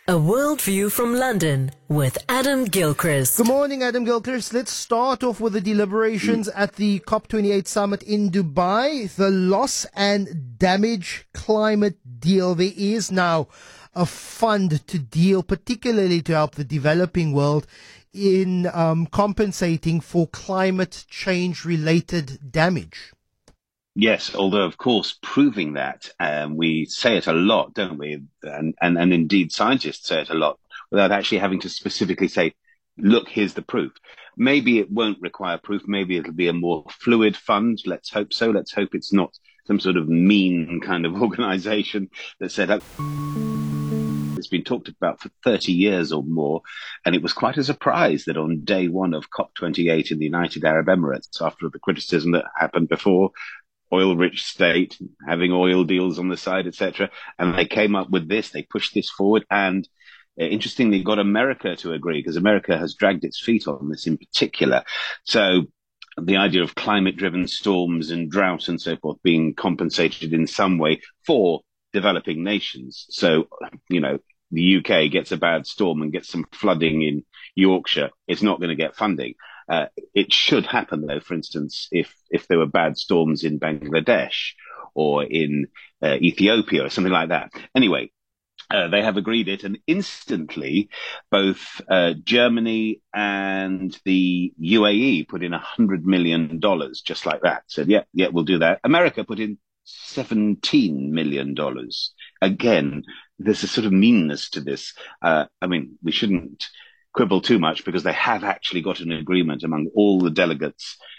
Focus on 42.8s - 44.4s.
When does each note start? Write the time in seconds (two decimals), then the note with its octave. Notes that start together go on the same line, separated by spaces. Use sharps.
42.99 D3 C#6
43.18 D3
43.36 A3
43.55 D3
43.72 D3
43.91 A3
44.09 D3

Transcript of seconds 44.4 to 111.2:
It's been talked about for 30 years or more. And it was quite a surprise that on day one of COP28 in the United Arab Emirates, after the criticism that happened before, oil rich state, having oil deals on the side, etc. And they came up with this, they pushed this forward and uh, interestingly got America to agree because America has dragged its feet on this in particular. So the idea of climate driven storms and drought and so forth being compensated in some way for developing nations. So, you know, the UK gets a bad storm and gets some flooding in Yorkshire. It's not going to get funding. Uh, it should happen though, for instance, if, if there were bad storms in Bangladesh or in uh, Ethiopia or something like that. Anyway, uh, they have agreed it, and instantly, both uh, Germany and the UAE put in hundred million dollars, just like that. Said, "Yeah, yeah, we'll do that." America put in seventeen million dollars. Again, there's a sort of meanness to this. Uh, I mean, we shouldn't quibble too much because they have actually got an agreement among all the delegates